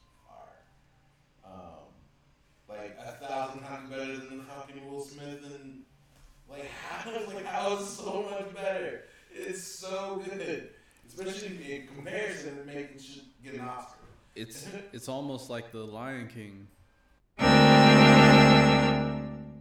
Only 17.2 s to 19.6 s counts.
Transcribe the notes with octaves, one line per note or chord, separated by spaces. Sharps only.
D2 G#3 C4 D4 A#4 E6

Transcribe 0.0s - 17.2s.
fire. Um, like a thousand times better than fucking Will Smith and like how like how is so much better? It's so good, especially in comparison, to making shit get an Oscar. it's it's almost like the Lion King